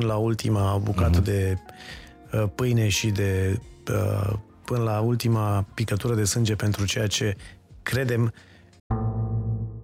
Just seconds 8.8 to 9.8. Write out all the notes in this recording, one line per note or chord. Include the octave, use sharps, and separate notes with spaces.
A#1 A2